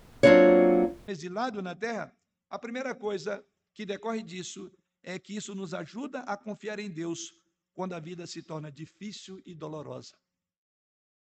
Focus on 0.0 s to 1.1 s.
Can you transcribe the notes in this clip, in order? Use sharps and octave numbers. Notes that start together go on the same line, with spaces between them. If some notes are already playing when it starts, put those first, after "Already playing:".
F#3 A#3 C4 D4 F4 C#5